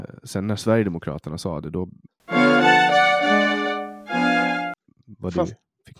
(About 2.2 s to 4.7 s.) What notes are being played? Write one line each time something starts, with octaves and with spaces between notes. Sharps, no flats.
D3 F3 B3 C#5 F5
F#5 A5
D5 F#5
G#3 D4 D5 F#5
F3 B3 D4 F5 G#5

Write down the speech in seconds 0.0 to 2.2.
eh, sen när Sverigedemokraterna sa det, då